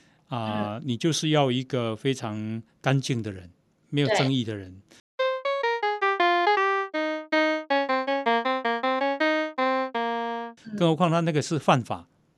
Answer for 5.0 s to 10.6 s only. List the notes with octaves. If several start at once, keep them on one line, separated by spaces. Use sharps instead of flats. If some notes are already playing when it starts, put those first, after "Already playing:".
C5
C#5
A#4
G#4
G4
F4
G#4
G4
D#4
D#4
C#4
C4
C#4
A#3
C4
A#3
C4
C#4
D#4
C4
A#3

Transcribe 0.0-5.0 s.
啊，呃嗯、你就是要一个非常干净的人，没有争议的人，